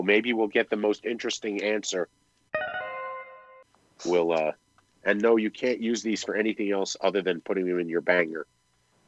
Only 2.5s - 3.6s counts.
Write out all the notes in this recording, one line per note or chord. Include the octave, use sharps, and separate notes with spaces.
D#5
F#5
F5
F#5
C5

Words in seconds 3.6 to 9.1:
We'll, uh, and no, you can't use these for anything else other than putting them in your banger.